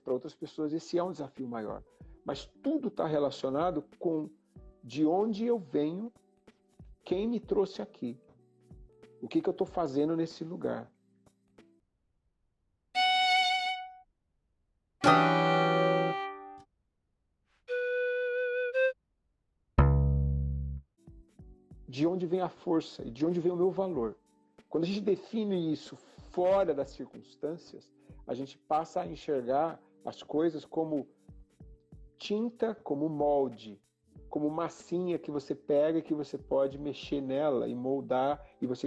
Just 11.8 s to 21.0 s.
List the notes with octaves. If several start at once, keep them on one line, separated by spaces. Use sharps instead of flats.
F#5
E3 F#3 C#4 D4 G4 G5 D#6
B4
C5
C#2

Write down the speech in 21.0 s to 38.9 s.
De onde vem a força e de onde vem o meu valor? Quando a gente define isso fora das circunstâncias, a gente passa a enxergar as coisas como tinta, como molde, como massinha que você pega e que você pode mexer nela e moldar e você